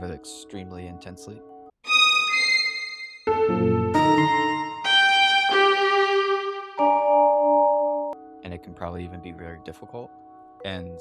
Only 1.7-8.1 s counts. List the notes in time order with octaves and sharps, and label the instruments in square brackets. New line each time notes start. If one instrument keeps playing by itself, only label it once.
[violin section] D#6
C7
[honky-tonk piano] A4
[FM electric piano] F#2 A#2 F3
[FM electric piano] D3 D#3 D#4 [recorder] A#5
[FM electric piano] C6
[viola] G5
G4
[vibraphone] D4 D5 G#5 A#5